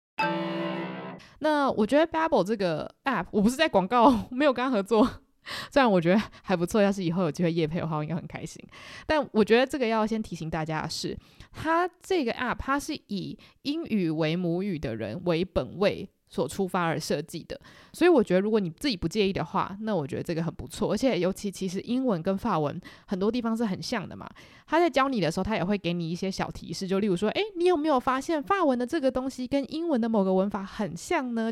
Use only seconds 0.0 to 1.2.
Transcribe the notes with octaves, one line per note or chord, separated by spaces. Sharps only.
C2 E3 F#3 E4 D5 A5 E6 G6